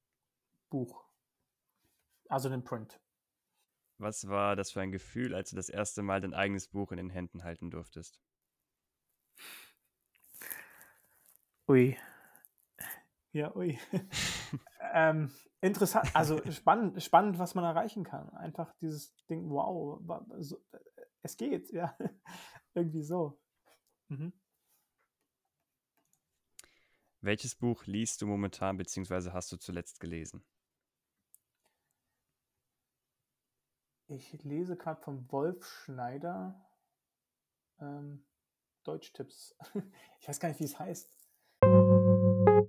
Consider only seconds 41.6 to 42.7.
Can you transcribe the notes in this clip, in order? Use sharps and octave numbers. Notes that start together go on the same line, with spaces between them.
G#2 F#3 C5
G#4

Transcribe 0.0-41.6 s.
Buch. Also den Print. Was war das für ein Gefühl, als du das erste Mal dein eigenes Buch in den Händen halten durftest? Ui. Ja, ui. ähm, interessant, also spannend, spannend, was man erreichen kann. Einfach dieses Ding, wow, so, es geht, ja. Irgendwie so. Mhm. Welches Buch liest du momentan bzw. hast du zuletzt gelesen? Ich lese gerade von Wolf Schneider ähm, Deutschtipps. ich weiß gar nicht, wie es heißt.